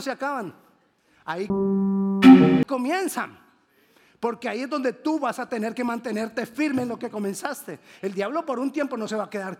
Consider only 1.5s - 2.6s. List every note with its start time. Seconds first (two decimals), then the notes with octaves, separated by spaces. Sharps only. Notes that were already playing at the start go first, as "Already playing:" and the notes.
Already playing: G3
2.23 F#3 C4
2.40 D#3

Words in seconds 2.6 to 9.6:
comienzan. Porque ahí es donde tú vas a tener que mantenerte firme en lo que comenzaste. El diablo por un tiempo no se va a quedar